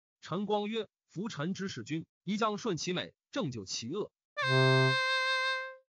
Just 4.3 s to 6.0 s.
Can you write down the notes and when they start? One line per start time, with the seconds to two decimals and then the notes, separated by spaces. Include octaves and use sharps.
4.38 D5
4.43 C3 C5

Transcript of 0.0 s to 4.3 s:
陈光曰：“夫臣之事君，宜将顺其美，正就其恶。